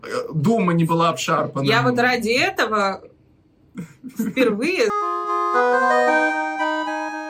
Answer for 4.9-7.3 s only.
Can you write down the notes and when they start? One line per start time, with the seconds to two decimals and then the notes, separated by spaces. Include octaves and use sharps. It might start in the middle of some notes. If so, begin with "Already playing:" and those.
Already playing: G#4
5.01 F4
5.28 F4
5.54 B3 B4
5.72 C5
5.81 B3
5.90 D#5
6.07 D#4 G5
6.33 D#4
6.59 D#4 B5
6.86 D#4 G#5
7.12 D#4